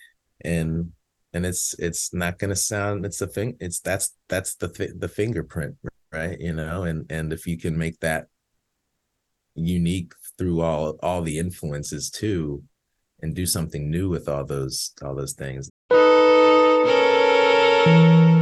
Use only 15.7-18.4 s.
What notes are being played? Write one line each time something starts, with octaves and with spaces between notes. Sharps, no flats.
D#4 A4 B4
C#4 A4 A#4
E3